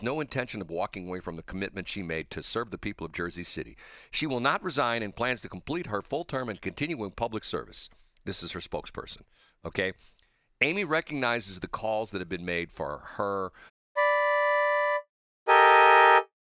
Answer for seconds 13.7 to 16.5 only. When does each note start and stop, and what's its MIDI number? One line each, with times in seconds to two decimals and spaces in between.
13.97 14.96 74
13.97 14.96 83
15.48 16.18 67
15.48 16.18 69
15.48 16.18 70
15.48 16.18 75
15.48 16.18 80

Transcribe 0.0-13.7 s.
no intention of walking away from the commitment she made to serve the people of Jersey City. She will not resign and plans to complete her full term and continue in public service. This is her spokesperson. Okay? Amy recognizes the calls that have been made for her